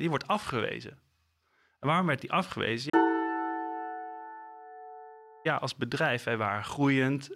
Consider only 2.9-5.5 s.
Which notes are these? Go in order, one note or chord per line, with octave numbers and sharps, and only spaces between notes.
E4 G4 A4 F#5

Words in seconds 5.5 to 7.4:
Ja, als bedrijf, wij waren groeiend.